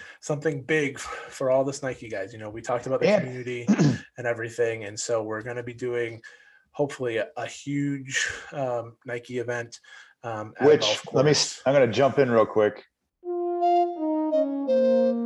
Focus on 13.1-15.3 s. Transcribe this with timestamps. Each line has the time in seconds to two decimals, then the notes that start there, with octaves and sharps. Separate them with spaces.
13.25 F4
13.61 F5
13.97 D#4
14.31 C#4 D#5
14.67 A#3 C5